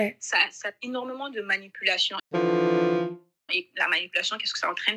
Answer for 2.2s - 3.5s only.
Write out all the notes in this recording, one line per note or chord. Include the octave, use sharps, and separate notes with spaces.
D3 E3 F3